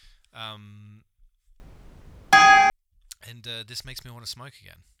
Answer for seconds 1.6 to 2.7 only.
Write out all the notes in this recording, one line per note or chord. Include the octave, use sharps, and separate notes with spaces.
G#4 G5